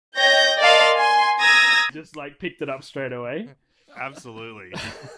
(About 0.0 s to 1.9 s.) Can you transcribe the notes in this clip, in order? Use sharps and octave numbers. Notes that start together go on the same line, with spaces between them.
C#5 D#5 G5 G6 A#6
A#4 D5 D#5 F5 A5 C6
G#5 C6
A#5 D#6 E6 G#6 A#6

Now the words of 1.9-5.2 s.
just like picked it up straight away. Absolutely.